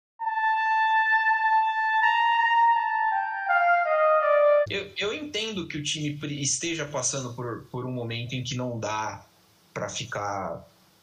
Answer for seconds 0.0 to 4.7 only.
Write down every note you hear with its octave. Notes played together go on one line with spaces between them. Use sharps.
A5
A5
A#5
A#5
A5
G5
F5
D#5
D5